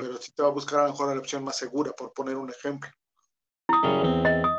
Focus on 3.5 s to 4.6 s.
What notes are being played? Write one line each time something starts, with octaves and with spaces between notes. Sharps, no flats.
E4 D#6
F#2 C#3 G3
E2 C4
D#5
D#6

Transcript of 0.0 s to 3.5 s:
Pero sí te va a buscar a lo mejor a la opción más segura, por poner un ejemplo.